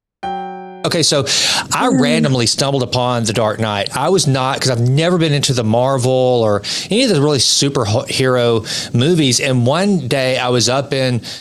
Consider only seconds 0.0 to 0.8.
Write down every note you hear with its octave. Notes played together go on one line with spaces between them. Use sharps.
F#3 G5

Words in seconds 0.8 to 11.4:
Okay, so I mm-hmm. randomly stumbled upon The Dark Knight. I was not because I've never been into the Marvel or any of the really superhero movies. And one day I was up in.